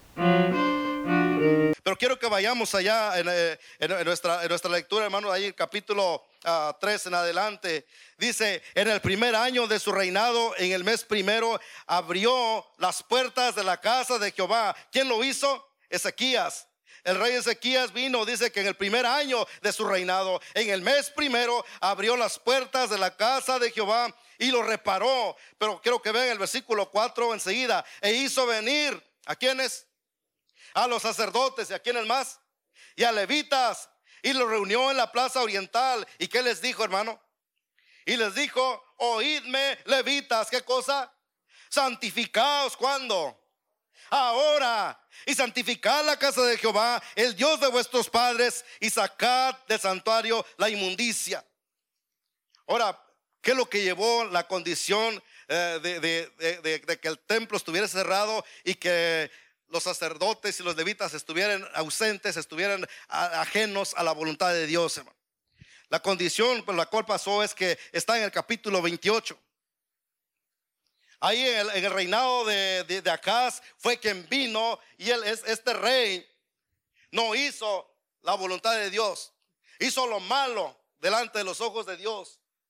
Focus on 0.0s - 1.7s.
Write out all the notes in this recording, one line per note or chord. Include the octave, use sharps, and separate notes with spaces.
F3 F#3
D4 C5
F3 D4 F#4
D#3 A#4